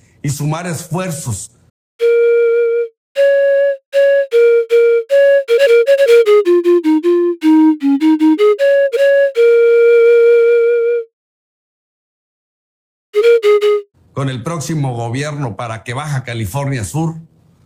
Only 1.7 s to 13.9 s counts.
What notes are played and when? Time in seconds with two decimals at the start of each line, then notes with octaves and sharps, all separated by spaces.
2.00 A#4
3.16 C#5
3.94 C#5
4.32 A#4
4.70 A#4
5.10 C#5
5.49 A#4
5.59 C#5
5.68 A#4
5.87 C#5
5.98 C#5
6.07 A#4
6.26 G#4
6.45 F4
6.64 F4
6.84 D#4
7.03 F4
7.42 D#4
7.81 C#4
8.01 D#4
8.20 D#4
8.38 G#4
8.59 C#5
8.93 A#4
8.98 C#5
9.36 A#4
13.15 G#4
13.22 A#4
13.43 G#4
13.61 G#4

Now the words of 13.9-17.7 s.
con el próximo gobierno para que Baja California Sur